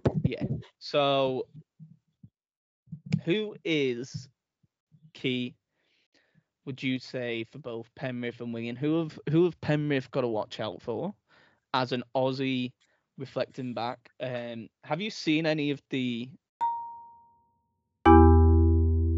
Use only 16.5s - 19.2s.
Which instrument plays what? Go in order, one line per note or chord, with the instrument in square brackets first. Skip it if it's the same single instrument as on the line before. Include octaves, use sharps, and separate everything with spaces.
[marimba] A#5
E2 B3 E4 G4 D6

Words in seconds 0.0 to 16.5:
yeah. So, who is key? Would you say for both Penrith and Wigan? Who have who have Penrith got to watch out for as an Aussie reflecting back? Um, have you seen any of the